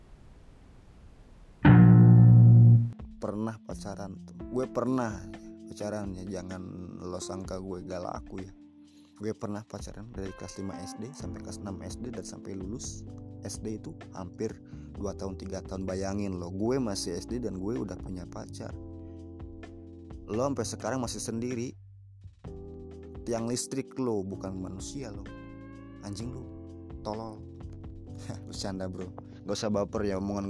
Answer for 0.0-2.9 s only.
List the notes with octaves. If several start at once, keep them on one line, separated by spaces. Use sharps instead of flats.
A#2 F3 F#3 D4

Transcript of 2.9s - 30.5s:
pernah pacaran tuh. Gue pernah pacaran ya jangan lo sangka gue galak aku ya. Gue pernah pacaran dari kelas 5 SD sampai kelas 6 SD dan sampai lulus SD itu hampir 2 tahun 3 tahun. Bayangin lo gue masih SD dan gue udah punya pacar. Lo sampai sekarang masih sendiri. Tiang listrik lo bukan manusia lo. Anjing lo tolol. Bercanda bro gak usah baper ya omongan